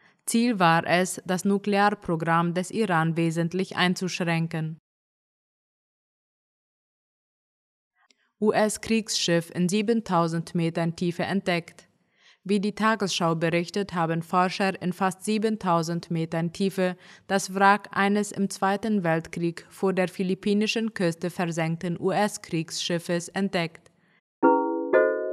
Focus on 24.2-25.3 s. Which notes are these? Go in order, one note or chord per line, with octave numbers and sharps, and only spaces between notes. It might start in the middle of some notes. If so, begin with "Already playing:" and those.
C#4 E4 G#4 B4
F#4 A4 C5 D#5